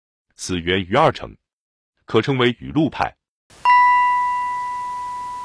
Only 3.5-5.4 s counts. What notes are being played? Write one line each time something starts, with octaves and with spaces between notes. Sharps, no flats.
B5 B6